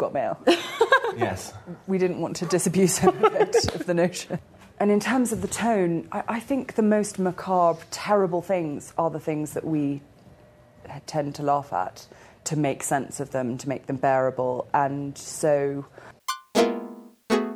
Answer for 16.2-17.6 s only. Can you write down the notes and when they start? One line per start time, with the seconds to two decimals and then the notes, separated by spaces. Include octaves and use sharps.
16.28 C6 D6 F#6
16.55 G#3 A#3 B3 E4 F4 A#4
17.30 A3 B3 F#4 G#4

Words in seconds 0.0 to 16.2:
Got Mail. yes. We didn't want to disabuse him of of the notion. And in terms of the tone, I, I think the most macabre, terrible things are the things that we tend to laugh at to make sense of them, to make them bearable. And so,